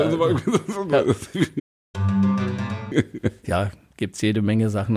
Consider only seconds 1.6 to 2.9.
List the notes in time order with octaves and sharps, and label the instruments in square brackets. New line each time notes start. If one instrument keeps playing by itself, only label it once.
[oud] G2
G2
C3
B2
B2
A#2
A2